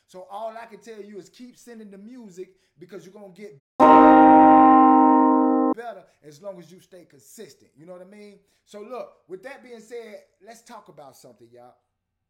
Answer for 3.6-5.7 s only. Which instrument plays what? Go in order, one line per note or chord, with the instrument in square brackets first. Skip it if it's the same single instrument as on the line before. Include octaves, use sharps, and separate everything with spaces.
[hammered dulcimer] C4 D#4 A#4 D#5